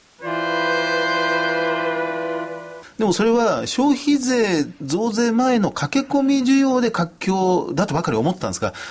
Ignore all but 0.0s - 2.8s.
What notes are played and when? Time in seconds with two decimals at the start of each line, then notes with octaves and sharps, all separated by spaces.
0.24 E3 F4 B4 C5 D5